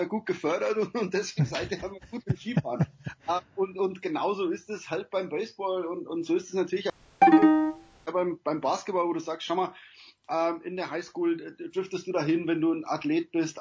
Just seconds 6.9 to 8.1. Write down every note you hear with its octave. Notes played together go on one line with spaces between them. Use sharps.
G5
F4
D#4
G#4
D#4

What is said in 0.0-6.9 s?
gut gefördert und, und deswegen seid ihr aber gut im Skifahren. äh, und, und genauso ist es halt beim Baseball und, und so ist es natürlich